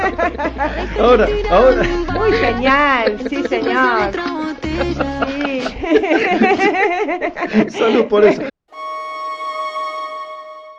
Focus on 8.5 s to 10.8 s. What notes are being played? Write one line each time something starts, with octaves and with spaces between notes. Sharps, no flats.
D#5 C#6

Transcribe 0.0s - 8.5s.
Ahora, ahora. Muy genial, sí, señor. Sí. Salud por eso.